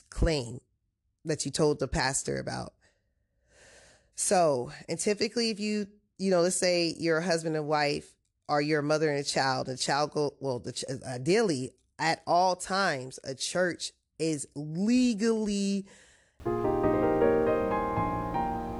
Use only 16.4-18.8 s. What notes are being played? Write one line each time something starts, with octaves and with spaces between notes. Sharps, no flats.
A#2 F4 G#4
D#4 G4
A#1 D#4 G4
C5
G4 A#4
A#3 A#4 C#5
C5 D#5
G3
G#5 C6
A#1 G#5 C6
A#2 G5 A#5